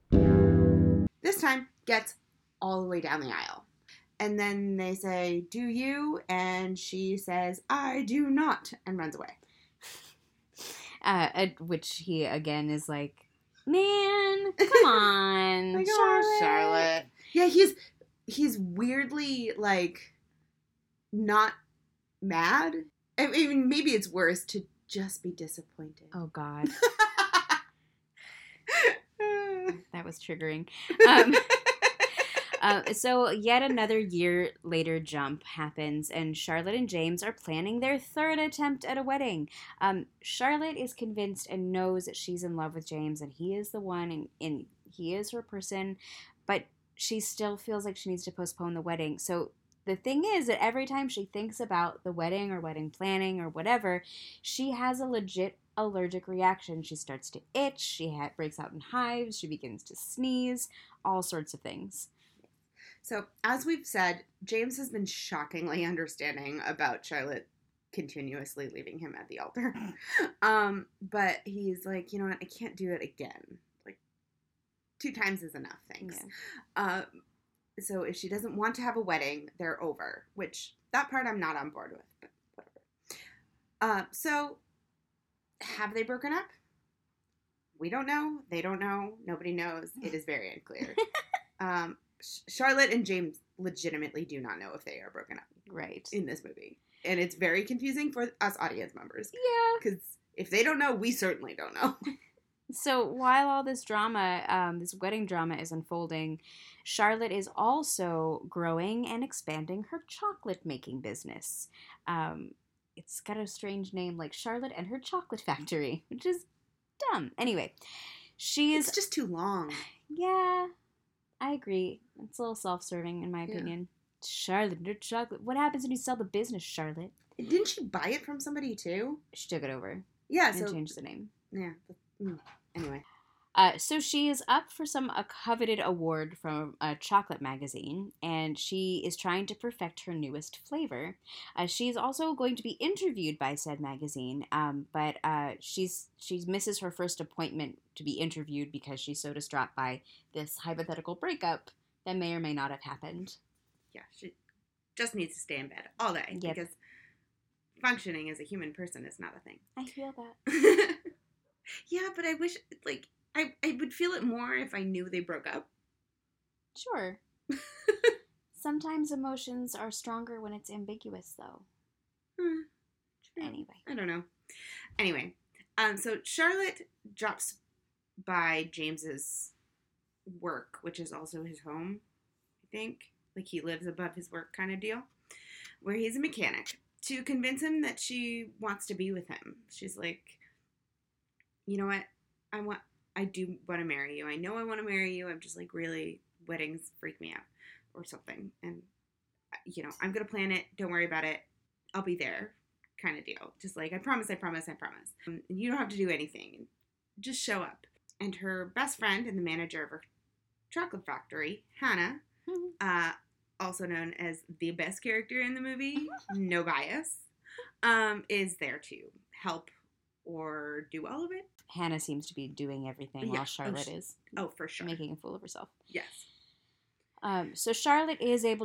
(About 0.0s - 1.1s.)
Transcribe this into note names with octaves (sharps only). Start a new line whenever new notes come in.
E2 G2 E3